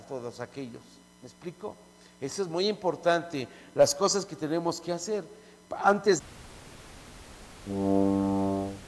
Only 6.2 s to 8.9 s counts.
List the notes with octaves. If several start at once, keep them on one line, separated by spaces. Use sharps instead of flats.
G2